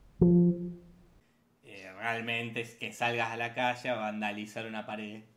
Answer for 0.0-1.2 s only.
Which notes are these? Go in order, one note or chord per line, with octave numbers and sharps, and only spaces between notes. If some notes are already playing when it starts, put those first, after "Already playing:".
F3